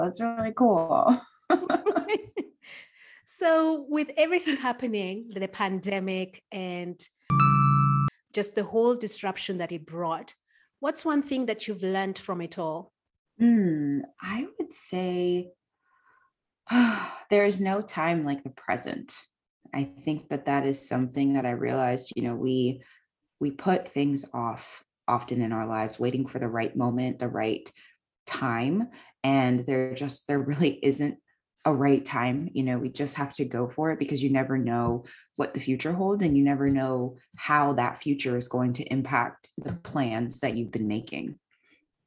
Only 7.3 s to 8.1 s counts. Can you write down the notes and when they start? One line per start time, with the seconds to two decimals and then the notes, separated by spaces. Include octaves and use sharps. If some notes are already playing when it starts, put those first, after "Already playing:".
Already playing: C#3 E3 G3 D6
7.40 E6